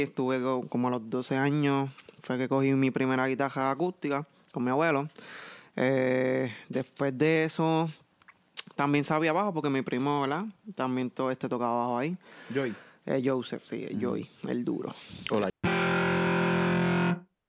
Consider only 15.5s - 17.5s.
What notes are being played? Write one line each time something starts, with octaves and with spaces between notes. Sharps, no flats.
F3 G4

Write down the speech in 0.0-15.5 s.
estuve co- como a los 12 años, fue que cogí mi primera guitarra acústica con mi abuelo. Eh, después de eso, también sabía bajo porque mi primo, ¿verdad? También todo este tocaba bajo ahí. Joy. Eh, Joseph, sí, Joy, el duro. Hola,